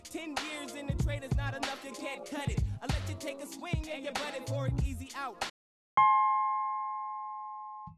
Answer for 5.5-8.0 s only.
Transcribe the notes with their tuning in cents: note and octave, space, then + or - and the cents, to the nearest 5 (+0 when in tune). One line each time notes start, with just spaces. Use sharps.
G#5 +35 C6 +25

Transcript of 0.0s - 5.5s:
Ten years in the trade is not enough, you can't cut it. I let you take a swing and you butted for an easy out.